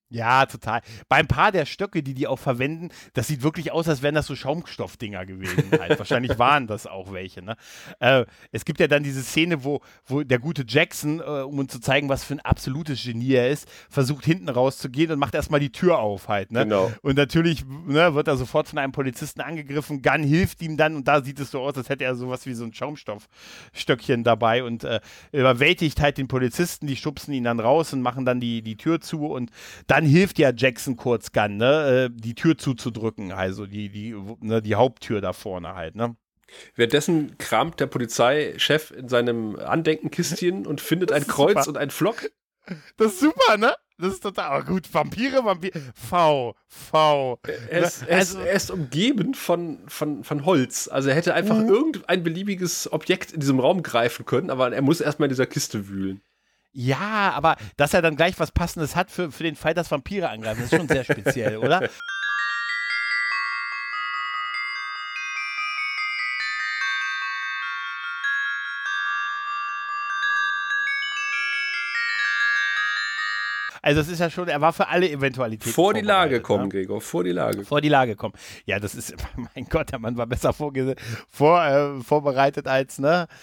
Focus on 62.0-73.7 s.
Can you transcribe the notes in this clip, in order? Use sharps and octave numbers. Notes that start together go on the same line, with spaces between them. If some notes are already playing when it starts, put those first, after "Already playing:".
Already playing: F6
D6 G6
G#6
D6
A#6
F6
A#6
F6 B6
F6 C7
F6 B6
C#6
C#6
C#6
D#6
D#6
D#6
D#6 C7
G6
D#6
G6 D#7
D#6 D7
D#6 D7
D#6 C#7
D#6 C7
D#6 B6
G6 A6
G6 A#6
C#6 G6
C#6 G6
C#6
G6
F6
F6
F6
F6 G#6
F6
F6
D6 G6
D6
D6
D6
G6
D6
D6 G6
G#6
D6
G6
D6
G6 G#6
G6 C#7
F#7
D6 E7
F6 D7
F6 C#7
F6 C7
F6 A#6
A6
D6 G#6
G6
D6 G#6
G6
D#6 G#6
D#6 A6
D#6 A#6
D#6